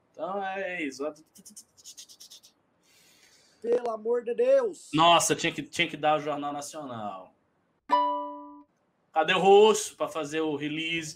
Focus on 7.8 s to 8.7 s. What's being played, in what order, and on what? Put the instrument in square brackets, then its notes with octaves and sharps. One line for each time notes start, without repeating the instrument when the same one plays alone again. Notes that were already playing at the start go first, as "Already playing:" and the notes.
[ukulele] D4 D5 B5